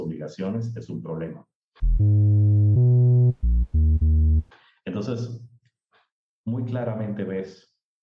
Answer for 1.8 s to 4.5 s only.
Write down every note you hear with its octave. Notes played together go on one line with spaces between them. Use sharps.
E1
G#2
B2
A#1
D#2
D#2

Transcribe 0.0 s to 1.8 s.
obligaciones es un problema.